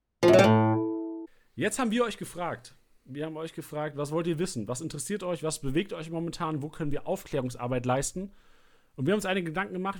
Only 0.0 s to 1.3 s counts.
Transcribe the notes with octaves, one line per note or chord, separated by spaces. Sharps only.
F3
F#2
F#3
G3
A2